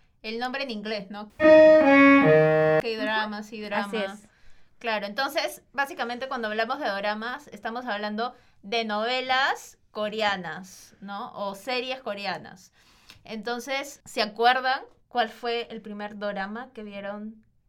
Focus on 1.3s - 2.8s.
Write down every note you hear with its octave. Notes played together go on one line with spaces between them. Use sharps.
D#4
C#4
D#3